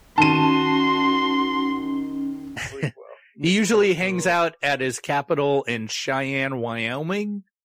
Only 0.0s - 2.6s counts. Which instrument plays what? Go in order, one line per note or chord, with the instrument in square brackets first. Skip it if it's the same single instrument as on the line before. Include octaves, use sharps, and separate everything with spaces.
[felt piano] D#3 [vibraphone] C#4 [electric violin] F#4 C6 [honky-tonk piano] A5 D#7